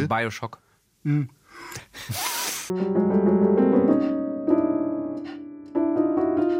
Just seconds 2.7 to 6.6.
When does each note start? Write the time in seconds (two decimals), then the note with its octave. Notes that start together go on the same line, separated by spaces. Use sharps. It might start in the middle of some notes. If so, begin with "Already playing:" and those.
Already playing: F#3
2.80 G3
2.95 F#3 G#3
3.10 G3 A3
3.26 F#3 G#3
3.41 G3 A3
3.57 A#3 C4
3.72 B3 C#4
3.88 C#4 D#4
4.47 D#4
4.50 D4 E4
5.75 D4 E4
5.95 D#4 F4
6.17 E4 F#4
6.37 D#4 F4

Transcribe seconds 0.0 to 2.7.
Oder Bioshock. Mit